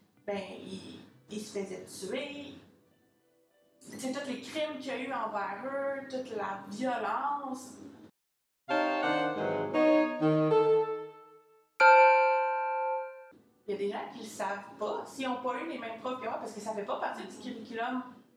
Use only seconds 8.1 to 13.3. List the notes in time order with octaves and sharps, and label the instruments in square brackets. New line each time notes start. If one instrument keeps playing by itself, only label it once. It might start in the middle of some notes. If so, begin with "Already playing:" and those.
[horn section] C3 D#4 C#5 F5 G5 A5
D#3 D4 C5 D5 F#5
G#2 C3 D#3 E3 F#3 G#3
B3 D#4 C#5
D#3
A4
[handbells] C5 A5 F6 D7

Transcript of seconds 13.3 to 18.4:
Il y a des gens qui le savent pas, s'ils n'ont pas eu les mêmes profs que moi, parce que ça fait pas partie du curriculum